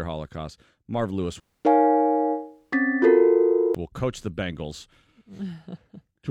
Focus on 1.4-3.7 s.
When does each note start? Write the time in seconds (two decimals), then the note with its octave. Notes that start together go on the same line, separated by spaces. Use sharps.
1.65 D#4 A#4 C#5 F5 G#5
2.72 C4 C#4 A6 B6
3.02 F4 F#4 A4 A#4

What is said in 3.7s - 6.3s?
will coach the Bengals to